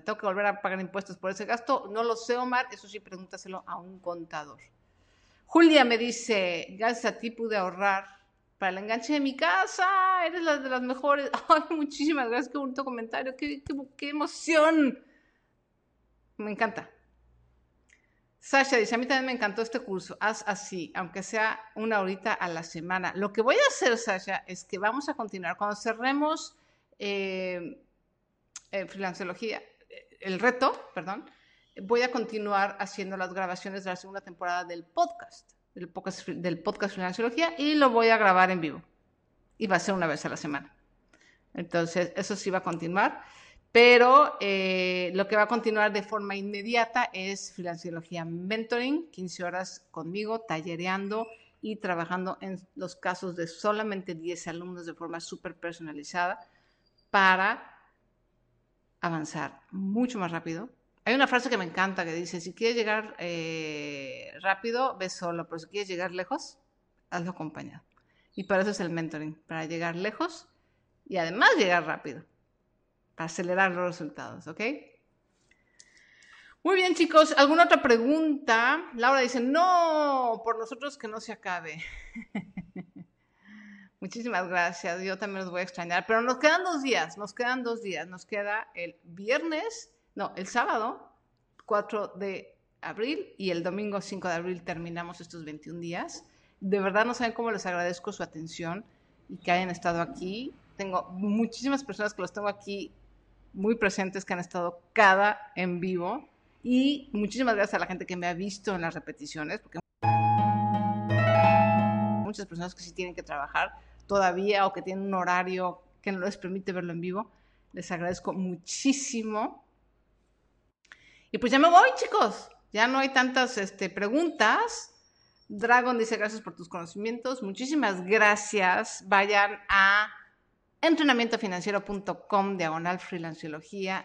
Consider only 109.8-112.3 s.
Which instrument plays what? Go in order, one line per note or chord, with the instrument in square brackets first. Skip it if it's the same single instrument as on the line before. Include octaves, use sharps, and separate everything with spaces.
[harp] A2 G#5
G#3
G#3
A2 D#5
E5
F#5
G#5
G#3 A5
G#3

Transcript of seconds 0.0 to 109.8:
¿Tengo que volver a pagar impuestos por ese gasto? No lo sé, Omar. Eso sí, pregúntaselo a un contador. Julia me dice, gracias a ti pude ahorrar para el enganche de mi casa. Eres la de las mejores. Ay, muchísimas gracias. Qué bonito comentario. qué emoción. Me encanta. Sasha dice, a mí también me encantó este curso, haz así, aunque sea una horita a la semana. Lo que voy a hacer, Sasha, es que vamos a continuar. Cuando cerremos eh, eh, el reto, perdón, voy a continuar haciendo las grabaciones de la segunda temporada del podcast, del podcast, del podcast y lo voy a grabar en vivo. Y va a ser una vez a la semana. Entonces, eso sí va a continuar. Pero eh, lo que va a continuar de forma inmediata es Financiología Mentoring, 15 horas conmigo, tallereando y trabajando en los casos de solamente 10 alumnos de forma súper personalizada para avanzar mucho más rápido. Hay una frase que me encanta que dice, si quieres llegar eh, rápido, ve solo, pero si quieres llegar lejos, hazlo acompañado. Y para eso es el mentoring, para llegar lejos y además llegar rápido acelerar los resultados, ¿ok? Muy bien, chicos. ¿Alguna otra pregunta? Laura dice, no, por nosotros que no se acabe. Muchísimas gracias. Yo también los voy a extrañar. Pero nos quedan dos días, nos quedan dos días. Nos queda el viernes, no, el sábado 4 de abril y el domingo 5 de abril terminamos estos 21 días. De verdad no saben cómo les agradezco su atención y que hayan estado aquí. Tengo muchísimas personas que los tengo aquí muy presentes que han estado cada en vivo. Y muchísimas gracias a la gente que me ha visto en las repeticiones, porque hay